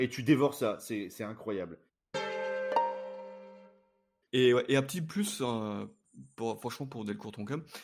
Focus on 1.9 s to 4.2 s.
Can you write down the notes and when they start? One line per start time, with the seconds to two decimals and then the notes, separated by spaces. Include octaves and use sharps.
2.14 G3 A4 C5
2.72 D5 A#5